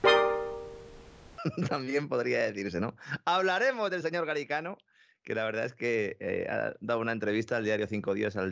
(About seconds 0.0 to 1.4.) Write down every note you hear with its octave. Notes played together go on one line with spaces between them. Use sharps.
G4 A#4 D5 C6 D#6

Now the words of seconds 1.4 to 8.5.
También podría decirse, ¿no? Hablaremos del señor Garicano, que la verdad es que eh, ha dado una entrevista al diario Cinco Días, al